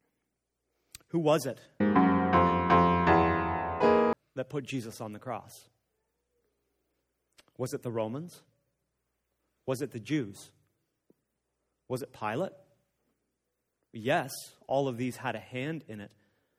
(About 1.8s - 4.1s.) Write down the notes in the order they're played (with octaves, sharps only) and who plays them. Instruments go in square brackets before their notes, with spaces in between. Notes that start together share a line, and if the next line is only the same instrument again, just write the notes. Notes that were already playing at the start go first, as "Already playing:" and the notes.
Already playing: [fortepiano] G#2 [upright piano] G3 A#3
[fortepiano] F#2
F2
F2
E2
[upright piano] A#3 D#4 G#4 B4